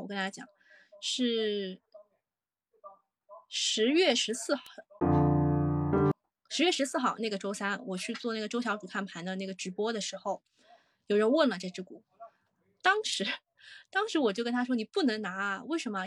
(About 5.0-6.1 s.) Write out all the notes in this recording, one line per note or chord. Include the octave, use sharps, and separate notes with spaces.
F2 D3 F3
D3 G3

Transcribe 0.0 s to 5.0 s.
我跟大家讲，是十月十四号，